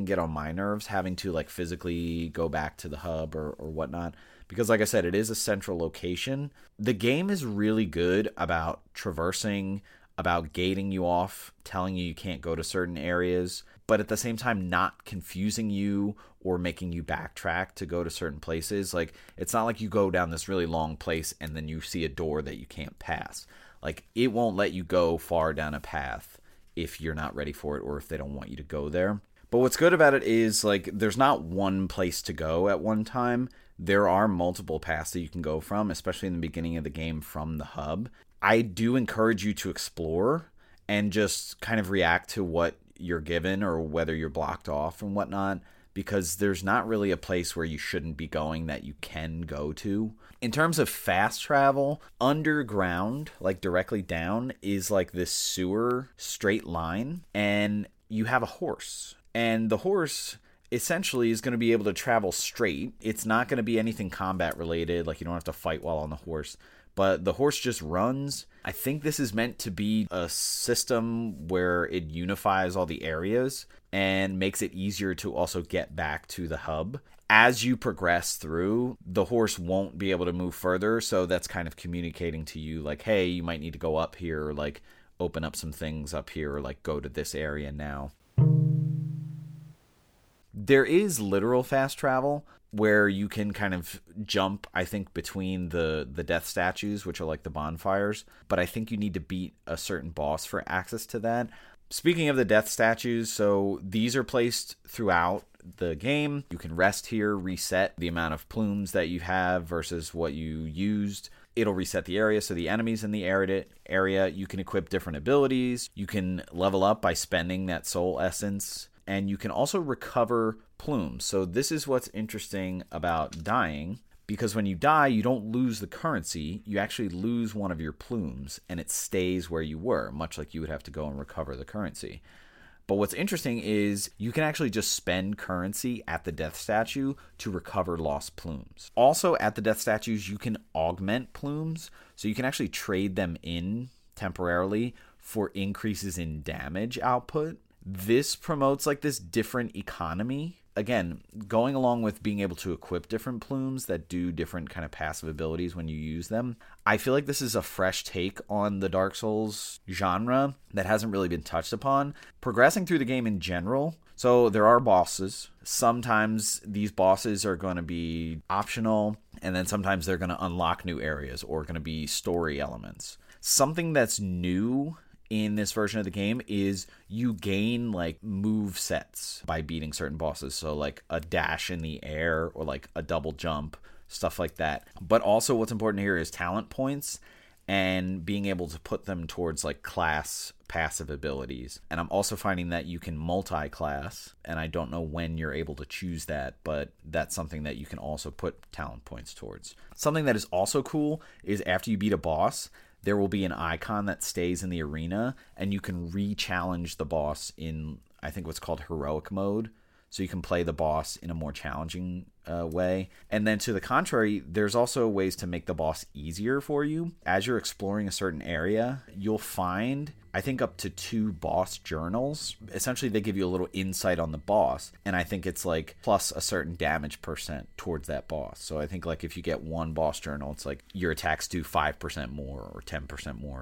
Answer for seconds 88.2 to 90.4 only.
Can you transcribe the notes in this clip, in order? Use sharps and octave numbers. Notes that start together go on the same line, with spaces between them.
C3 D#3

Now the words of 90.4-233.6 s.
There is literal fast travel, where you can kind of jump i think between the the death statues which are like the bonfires but i think you need to beat a certain boss for access to that speaking of the death statues so these are placed throughout the game. You can rest here reset the amount of plumes that you have versus what you used. It'll reset the area so the enemies in the area you can equip different abilities. You can level up by spending that soul essence. And you can also recover plumes. So this is what's interesting about dying because when you die, you don't lose the currency, you actually lose one of your plumes and it stays where you were, much like you would have to go and recover the currency. But what's interesting is you can actually just spend currency at the death statue to recover lost plumes. Also, at the death statues, you can augment plumes, so you can actually trade them in temporarily for increases in damage output. This promotes like this different economy again going along with being able to equip different plumes that do different kind of passive abilities when you use them i feel like this is a fresh take on the dark souls genre that hasn't really been touched upon. Progressing through the game in general so there are bosses. Sometimes these bosses are going to be optional and then sometimes they're going to unlock new areas or going to be story elements. Something that's new in this version of the game is you gain like move sets by beating certain bosses. So like a dash in the air or like a double jump, stuff like that. But also what's important here is talent points and being able to put them towards like class passive abilities. And I'm also finding that you can multi class, and I don't know when you're able to choose that, but that's something that you can also put talent points towards. Something that is also cool is after you beat a boss, there will be an icon that stays in the arena, and you can re challenge the boss in, I think, what's called heroic mode. So you can play the boss in a more challenging uh, way. And then to the contrary, there's also ways to make the boss easier for you. As you're exploring a certain area, you'll find I think up to two boss journals. Essentially, they give you a little insight on the boss, and I think it's like plus a certain damage percent towards that boss. So I think like if you get one boss journal, it's like your attacks do five percent more or ten percent more